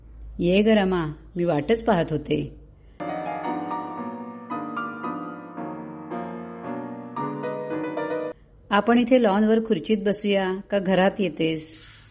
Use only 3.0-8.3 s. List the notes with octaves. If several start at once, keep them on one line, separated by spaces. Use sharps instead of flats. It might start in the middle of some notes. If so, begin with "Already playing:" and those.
Already playing: F2 D#3 F#3 D4 D5 F5
D#5 F#5
F5 G#5
G#2 F3 B3 D4 F#5 A#5
A#5 D6
A#2 F#3 B3
G#2 D#3 A#3 D4 B5 D#6
D6 F6
G#2 F3 B3 D4 B5 D#6
F2 D#3 F#3 A#3
F#2 F3 A#3
B2 F#3 A#3 D4
D3 G#3 B3 D4 A#5 D6
B4 D#5
G#2 D#3 F#3 D4 B4
B4
A#4 D5
B4 D#5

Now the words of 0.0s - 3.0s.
ये ग रमा मी वाटच पाहत होते.